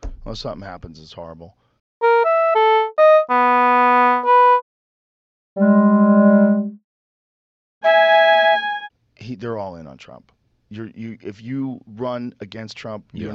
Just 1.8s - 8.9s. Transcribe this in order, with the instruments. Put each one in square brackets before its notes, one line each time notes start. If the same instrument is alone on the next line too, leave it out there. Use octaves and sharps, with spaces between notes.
[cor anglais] A#4
E5
A4
D#5
B3
B4
[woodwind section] G3 G#3
[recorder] E5 [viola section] G#5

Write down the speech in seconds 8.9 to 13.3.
He, they're all in on Trump. You're, you, if you run against Trump, you're Yeah.